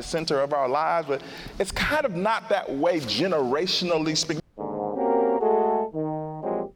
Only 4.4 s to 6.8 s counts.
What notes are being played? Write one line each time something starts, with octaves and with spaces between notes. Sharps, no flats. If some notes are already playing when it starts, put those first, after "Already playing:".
D#2 G#2 D3
A#3 C4 C#4 F#4 G4 A#4
G#3 A3 F#4 G#4 A4
D#3
A#2 F3 F#3 G#3 C4 G4